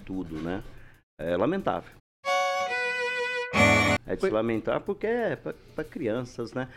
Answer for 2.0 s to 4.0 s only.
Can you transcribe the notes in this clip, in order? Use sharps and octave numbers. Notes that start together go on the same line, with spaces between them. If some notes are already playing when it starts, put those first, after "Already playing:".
C#5 F#5
B4
E2 G#2 D4 D5 C#6 A#6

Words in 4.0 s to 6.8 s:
É de se lamentar porque é para crianças, né?